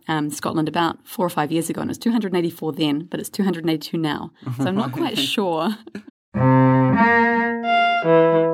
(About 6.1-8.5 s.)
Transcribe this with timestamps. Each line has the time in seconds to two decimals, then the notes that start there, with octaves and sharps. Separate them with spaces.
6.35 C3
6.96 A#3
7.65 F5
8.06 E3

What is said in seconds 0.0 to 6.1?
um, Scotland about four or five years ago and it was 284 then, but it's 282 now. So I'm not quite sure